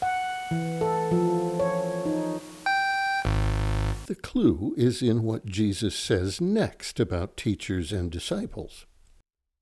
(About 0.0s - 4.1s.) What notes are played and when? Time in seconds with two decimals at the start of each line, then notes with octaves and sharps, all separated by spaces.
0.02 F#5
0.51 E3
0.81 A4
1.11 F3
1.60 C#5
2.06 D#4
2.66 G5
3.25 G#1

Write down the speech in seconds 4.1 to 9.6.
the clue is in what Jesus says next about teachers and disciples.